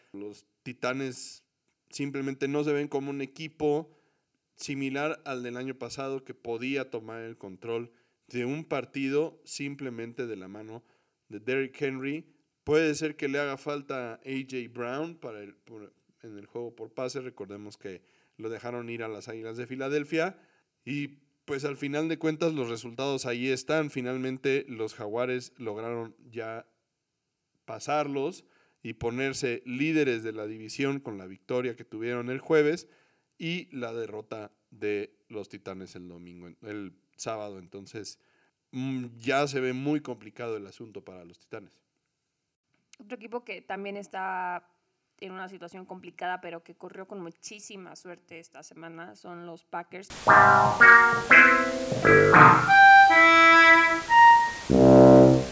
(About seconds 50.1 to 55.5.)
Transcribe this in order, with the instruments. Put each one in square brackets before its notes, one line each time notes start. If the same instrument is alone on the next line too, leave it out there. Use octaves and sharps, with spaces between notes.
[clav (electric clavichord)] G#2 C3 G3
A#3 F#4
B3 C4 E4 B4 C5
G1 E4
B2 D3 D#3 F3 F#3
[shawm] G5
E4
A#5
[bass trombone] C2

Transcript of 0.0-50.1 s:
Los Titanes simplemente no se ven como un equipo similar al del año pasado que podía tomar el control de un partido simplemente de la mano de Derrick Henry. Puede ser que le haga falta AJ Brown para el, en el juego por pase. Recordemos que lo dejaron ir a las Águilas de Filadelfia. Y pues al final de cuentas los resultados ahí están. Finalmente los jaguares lograron ya pasarlos y ponerse líderes de la división con la victoria que tuvieron el jueves y la derrota de los Titanes el domingo, el sábado. Entonces mm, ya se ve muy complicado el asunto para los Titanes. Otro equipo que también está en una situación complicada, pero que corrió con muchísima suerte esta semana, son los Packers,